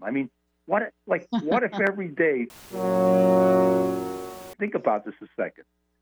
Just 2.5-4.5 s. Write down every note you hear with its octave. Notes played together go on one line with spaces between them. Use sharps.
F#2 A#2 F#3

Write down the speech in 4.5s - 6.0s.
Think about this a second.